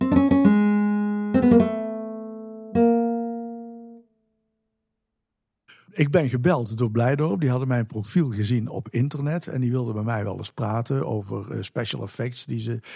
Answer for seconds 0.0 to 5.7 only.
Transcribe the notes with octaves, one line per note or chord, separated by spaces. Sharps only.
C4
D4
C#4
C#4
G#3
C4
B3
A#3
A3
A#3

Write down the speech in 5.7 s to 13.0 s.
ik ben gebeld door Blijdorp. Die hadden mijn profiel gezien op internet. En die wilden bij mij wel eens praten over uh, special effects die ze